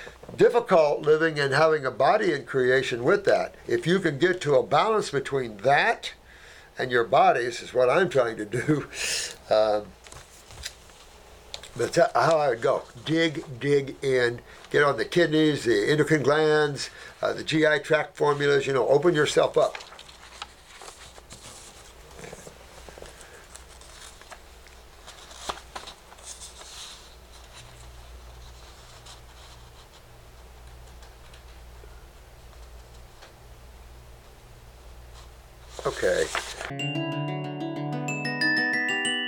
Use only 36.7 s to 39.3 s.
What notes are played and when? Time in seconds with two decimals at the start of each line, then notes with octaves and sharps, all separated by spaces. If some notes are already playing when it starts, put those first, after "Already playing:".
Already playing: C#3 F3
36.79 D3 F7
36.95 E4
37.12 D3
37.28 F#3
37.44 D3
37.60 E4
37.76 D3
37.92 B3
38.08 G#3 E7
38.25 B3 A#6
38.41 D#4 A6
38.57 B3 A#6
38.73 B3 B6
38.89 G4 F7
39.05 B3 F#7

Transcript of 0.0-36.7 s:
Difficult living and having a body in creation with that. If you can get to a balance between that and your bodies, is what I'm trying to do. Um, that's how I would go. Dig, dig in, get on the kidneys, the endocrine glands, uh, the GI tract formulas, you know, open yourself up. Okay,